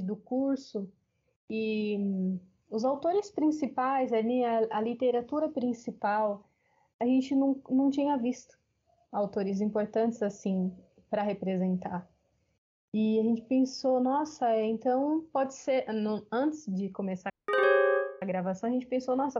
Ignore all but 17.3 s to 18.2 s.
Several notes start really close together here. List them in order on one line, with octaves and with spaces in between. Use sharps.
G#4 C5 G4 C#5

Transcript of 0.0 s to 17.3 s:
do curso e os autores principais, ali, a, a literatura principal, a gente não, não tinha visto autores importantes assim para representar. E a gente pensou, nossa, então pode ser. No, antes de começar